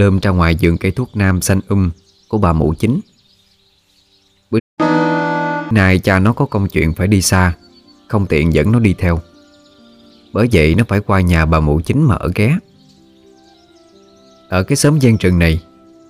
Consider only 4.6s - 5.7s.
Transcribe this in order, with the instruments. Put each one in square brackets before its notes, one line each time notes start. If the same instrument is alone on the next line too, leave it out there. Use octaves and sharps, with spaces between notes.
[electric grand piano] E3 B3 [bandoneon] D4 [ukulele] D#4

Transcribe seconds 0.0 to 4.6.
lơm ra ngoài giường cây thuốc nam xanh um Của bà mụ chính. Bữa